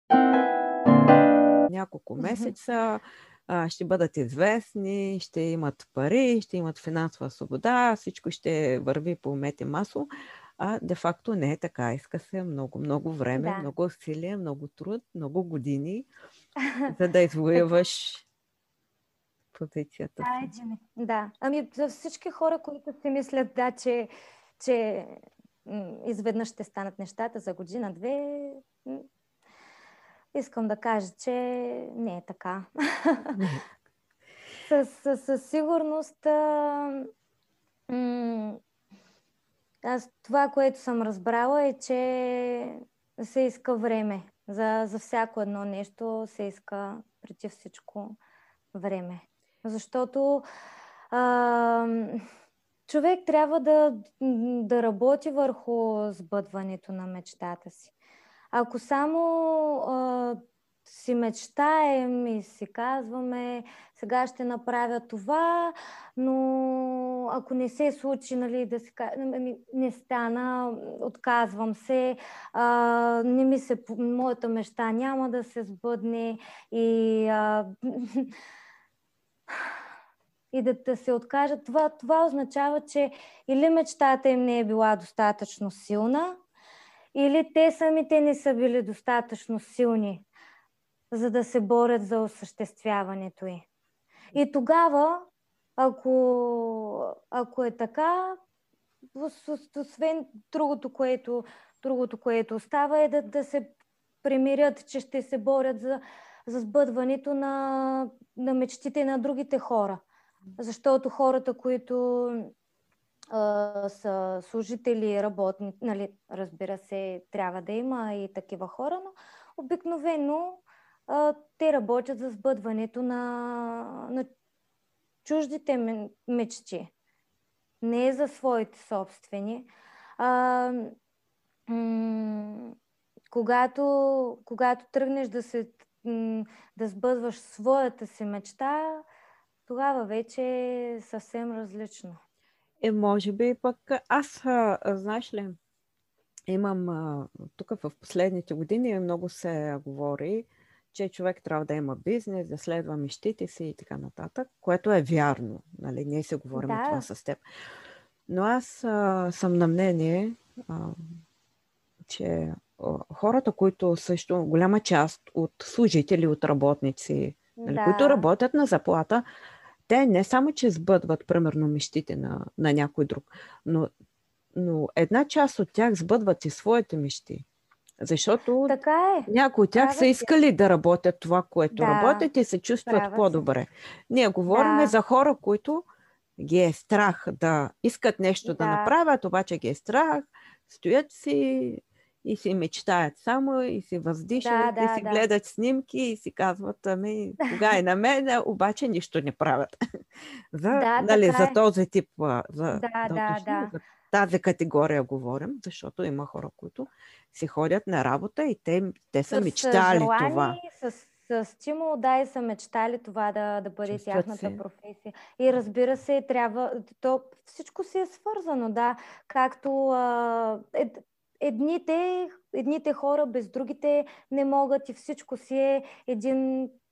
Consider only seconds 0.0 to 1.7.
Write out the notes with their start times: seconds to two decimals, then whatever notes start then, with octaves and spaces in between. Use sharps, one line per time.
0.10 C4 D#4 E4 A#4 F#5 G5
0.33 B4 E5 G#5
0.85 A#2 D3 A#3 C4 G#5 C6
1.08 D4 B4 D#5 F5 G5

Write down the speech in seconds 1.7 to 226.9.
няколко месеца а, ще бъдат известни, ще имат пари, ще имат финансова свобода, всичко ще върви по мете масло а де-факто не е така. Иска се много, много време, да. много усилия, много труд, много години, за да извоюваш позицията си. Да, ами за всички хора, които си мислят, да, че, че изведнъж ще станат нещата за година-две, искам да кажа, че не е така. със, със сигурност м- аз това, което съм разбрала е, че се иска време. За, за всяко едно нещо се иска преди всичко време. Защото а, човек трябва да, да работи върху сбъдването на мечтата си. Ако само а, си мечтаем и си казваме, сега ще направя това, но ако не се случи, нали, да си, ами, не стана, отказвам се, а, не ми се, моята мечта няма да се сбъдне и а, и да, да се откажат, това, това означава, че или мечтата им не е била достатъчно силна, или те самите не са били достатъчно силни, за да се борят за осъществяването й. И тогава, ако, ако е така, освен другото, което, другото, което остава, е да, да се примирят, че ще се борят за, за сбъдването на, на мечтите на другите хора. Защото хората, които а, са служители, работни, нали, разбира се, трябва да има и такива хора, но обикновено а, те работят за сбъдването на, на чуждите мечти, не за своите собствени. А, когато, когато тръгнеш да, се, да сбъдваш своята си мечта, тогава вече е съвсем различно. Е, може би пък аз, а, знаеш ли, имам а, тук в последните години много се говори, че човек трябва да има бизнес, да следва мечтите си и така нататък, което е вярно. Нали? Ние се говорим да. това с теб. Но аз а, съм на мнение, а, че а, хората, които също, голяма част от служители, от работници, нали, да. които работят на заплата, те не само, че сбъдват, примерно, мечтите на, на някой друг, но, но една част от тях сбъдват и своите мечти. Защото така е. някои от тях Правят са искали да работят това, което да. работят и се чувстват Правят по-добре. Ние говорим да. за хора, които ги е страх да искат нещо да. да направят, обаче ги е страх, стоят си, и си мечтаят само и си въздишат, да, да, и си да. гледат снимки и си казват, ами, кога е на мен, обаче нищо не правят. за, да, нали, за е. този тип, за, да, да, да, да. за тази категория говорим, защото има хора, които си ходят на работа и те, те са с мечтали желание, това. С, с стимул, да, и са мечтали това да, да бъде Чувстват тяхната си. професия. И разбира се, трябва, то всичко си е свързано, да, както а, е, едните, едните хора без другите не могат и всичко си е един